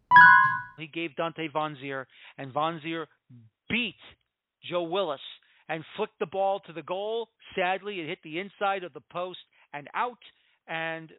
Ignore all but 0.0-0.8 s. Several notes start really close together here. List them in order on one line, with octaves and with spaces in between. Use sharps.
B5 G#6 F#6 C6